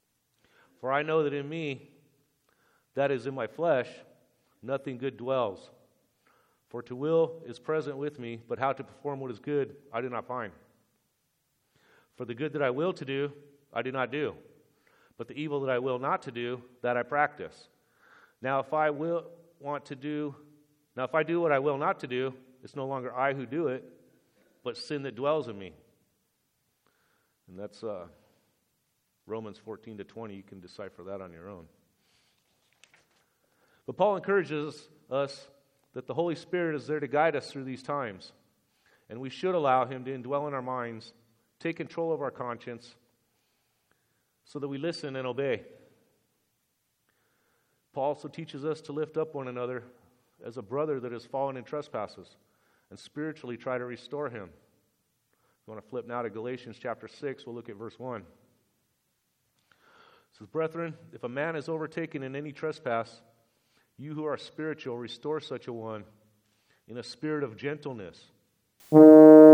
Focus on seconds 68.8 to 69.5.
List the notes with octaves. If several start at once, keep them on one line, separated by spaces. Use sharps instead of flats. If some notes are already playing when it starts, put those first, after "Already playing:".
D#3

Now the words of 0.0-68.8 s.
For I know that in me, that is in my flesh, nothing good dwells. For to will is present with me, but how to perform what is good I do not find. For the good that I will to do, I do not do, but the evil that I will not to do, that I practice. Now, if I will want to do, now if I do what I will not to do, it's no longer I who do it, but sin that dwells in me. And that's uh, Romans 14 to 20. You can decipher that on your own. But Paul encourages us that the Holy Spirit is there to guide us through these times. And we should allow Him to indwell in our minds, take control of our conscience, so that we listen and obey. Paul also teaches us to lift up one another as a brother that has fallen in trespasses and spiritually try to restore him. If you want to flip now to Galatians chapter 6, we'll look at verse 1. It says, Brethren, if a man is overtaken in any trespass, you who are spiritual, restore such a one in a spirit of gentleness,